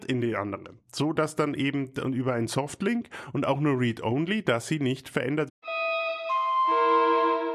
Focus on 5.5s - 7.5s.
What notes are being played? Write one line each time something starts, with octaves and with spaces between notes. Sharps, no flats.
E5 D#6
C6
E4 A#4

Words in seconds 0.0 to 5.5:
in die anderen. So dass dann eben über einen Softlink und auch nur Read-Only, dass sie nicht verändert